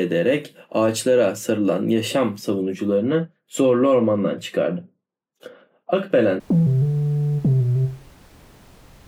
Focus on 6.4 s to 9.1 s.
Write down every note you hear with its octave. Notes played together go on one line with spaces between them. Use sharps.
E3
C3
D3
C3
B2
C3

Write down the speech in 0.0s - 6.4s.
ederek ağaçlara sarılan yaşam savunucularını zorlu ormandan çıkardı. Akbelen